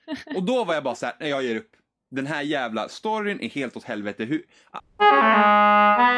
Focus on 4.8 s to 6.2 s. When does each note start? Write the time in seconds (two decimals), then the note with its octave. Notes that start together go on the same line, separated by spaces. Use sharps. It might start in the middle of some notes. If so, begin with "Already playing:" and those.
5.01 G#4
5.11 C#4
5.21 A3
5.33 G#3
5.98 B3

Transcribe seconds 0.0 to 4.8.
Och då var jag bara så här, nej jag ger upp. Den här jävla storyn är helt åt helvete. Hur,